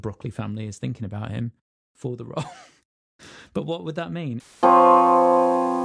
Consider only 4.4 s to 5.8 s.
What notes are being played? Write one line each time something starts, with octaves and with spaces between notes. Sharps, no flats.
F3 C4 B4 C#5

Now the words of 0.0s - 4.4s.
Broccoli family is thinking about him for the role. but what would that mean?